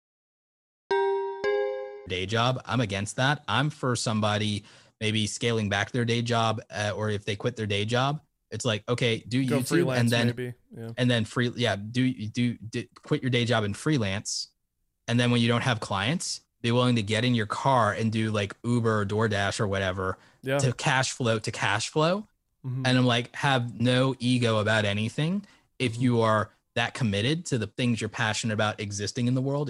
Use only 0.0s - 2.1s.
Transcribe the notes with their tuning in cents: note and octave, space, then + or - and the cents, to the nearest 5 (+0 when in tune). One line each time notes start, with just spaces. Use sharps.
G4 +5 A#5 +25
G#4 -25 C5 +0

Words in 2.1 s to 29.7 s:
day job. I'm against that. I'm for somebody maybe scaling back their day job uh, or if they quit their day job, it's like, okay, do Go YouTube freelance, and then. Yeah. and then free yeah, do do, do quit your day job and freelance. And then when you don't have clients, be willing to get in your car and do like Uber or DoorDash or whatever Yeah. to cash flow to cash flow Mhm. and I'm like, have no ego about anything. If you are that committed to the things you're passionate about existing in the world,